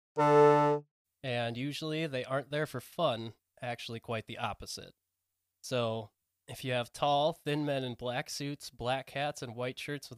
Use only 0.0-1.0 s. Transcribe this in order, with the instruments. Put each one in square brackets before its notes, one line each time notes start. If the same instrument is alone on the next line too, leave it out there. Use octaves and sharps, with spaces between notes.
[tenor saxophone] D3 [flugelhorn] A4